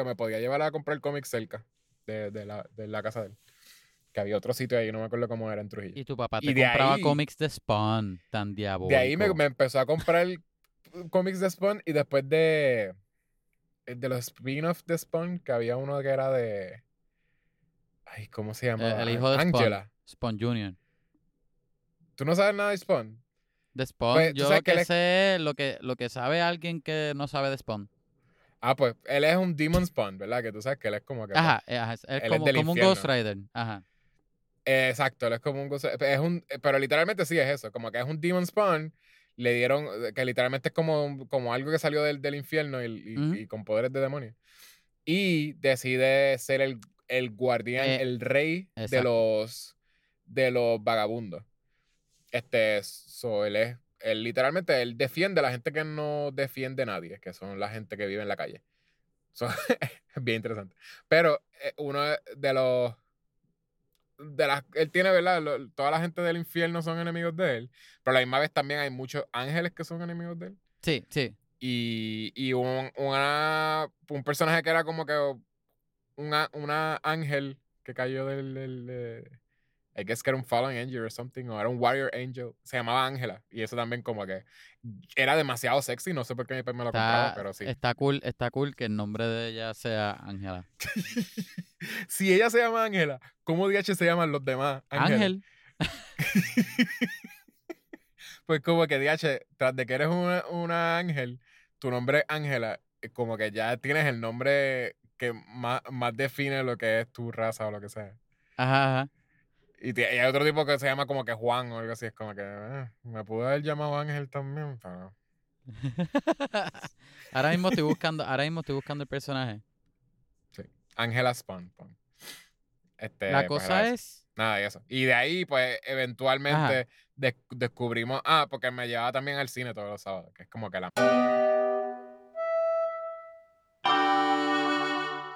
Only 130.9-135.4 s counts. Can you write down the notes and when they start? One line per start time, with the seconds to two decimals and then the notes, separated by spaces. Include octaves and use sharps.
130.97 B3 G4 D#5
132.36 E5
133.86 D3 F#4 G5 B5 D6 E6